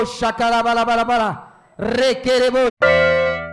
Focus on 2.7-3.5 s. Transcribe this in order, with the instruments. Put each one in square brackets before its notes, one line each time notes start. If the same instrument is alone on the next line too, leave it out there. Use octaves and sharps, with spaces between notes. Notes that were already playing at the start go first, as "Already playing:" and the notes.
[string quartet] E2 E5 F#5 [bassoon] C5 [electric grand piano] D5 F6 B6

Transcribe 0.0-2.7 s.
shakarabala bala bala. Rekerebo